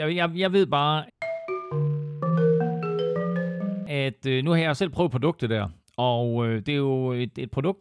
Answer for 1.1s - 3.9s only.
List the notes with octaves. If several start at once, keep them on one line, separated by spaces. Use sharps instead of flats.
E5
F#4
D3
E3
A#4
A#3
G#4
B4
F3
C5
G3